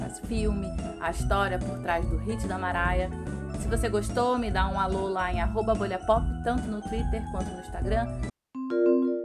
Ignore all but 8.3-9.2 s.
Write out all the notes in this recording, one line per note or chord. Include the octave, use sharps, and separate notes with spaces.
C4
F4 A#4 D5
C4
F4 A#4 D5